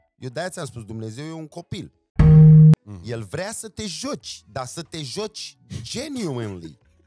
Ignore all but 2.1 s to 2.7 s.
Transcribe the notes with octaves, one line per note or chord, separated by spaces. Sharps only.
D#3